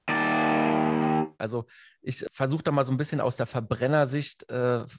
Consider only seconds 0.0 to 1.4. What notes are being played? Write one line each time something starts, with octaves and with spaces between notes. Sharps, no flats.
D#2 D5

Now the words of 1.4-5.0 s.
Also ich versuche da mal so ein bisschen aus der Verbrennersicht äh,